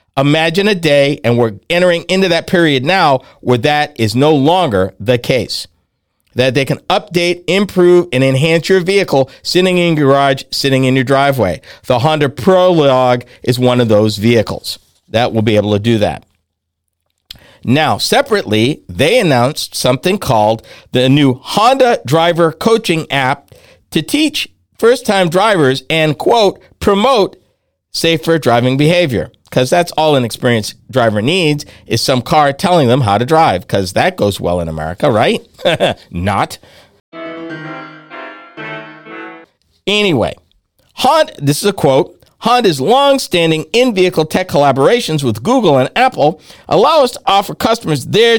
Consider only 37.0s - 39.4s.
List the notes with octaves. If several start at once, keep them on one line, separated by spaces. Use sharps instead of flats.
B2 E3 G#3 B3 E4
E3
E3
D#3
G#2 E3 G3 C4 F4
G#2 E3 G3 C4 F4
A2 D#3 F#3 A3
A2 E3 F#3 A3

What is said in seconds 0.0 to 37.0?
Imagine a day, and we're entering into that period now where that is no longer the case. that they can update, improve, and enhance your vehicle sitting in your garage, sitting in your driveway. The Honda Prologue is one of those vehicles that will be able to do that. Now, separately, they announced something called the new Honda Driver Coaching app to teach first time drivers and, quote, promote safer driving behavior. Because that's all an experienced driver needs is some car telling them how to drive, because that goes well in America, right? Not.